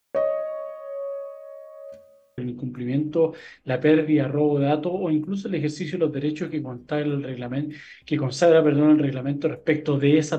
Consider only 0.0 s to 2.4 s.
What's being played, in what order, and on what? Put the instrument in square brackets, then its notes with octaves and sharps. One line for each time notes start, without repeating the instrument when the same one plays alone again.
[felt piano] C#5 D#5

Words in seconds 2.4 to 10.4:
el incumplimiento, la pérdida, robo de datos o incluso el ejercicio de los derechos que consagra el reglamento, que consagra, perdón, el reglamento respecto de esa